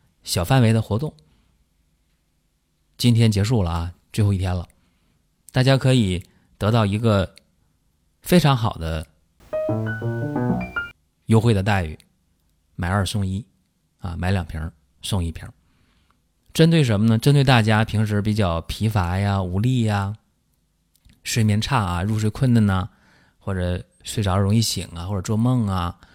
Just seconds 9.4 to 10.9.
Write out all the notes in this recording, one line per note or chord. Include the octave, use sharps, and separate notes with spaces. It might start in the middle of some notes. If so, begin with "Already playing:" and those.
D#5
A2
F#6
A#2
D3
B2
B1
D7
F6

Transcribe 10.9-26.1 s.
优惠的待遇，买二送一啊，买两瓶送一瓶。针对什么呢？针对大家平时比较疲乏呀、无力呀、睡眠差啊、入睡困难呐，或者睡着容易醒啊，或者做梦啊，